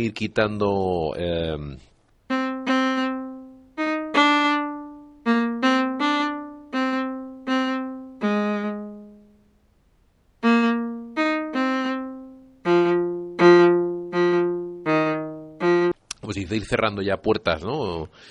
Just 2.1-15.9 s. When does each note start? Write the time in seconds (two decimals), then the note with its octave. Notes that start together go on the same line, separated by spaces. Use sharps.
2.30 C4
2.67 C4
3.78 D#4
4.14 D4
5.26 A#3
5.62 C4
6.00 D4
6.73 C4
7.47 C4
8.21 G#3
10.43 A#3
11.17 D#4
11.54 C4
12.65 F3
13.39 F3
14.12 F3
14.86 D#3
15.60 F3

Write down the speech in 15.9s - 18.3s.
pues ir cerrando ya puertas, ¿no?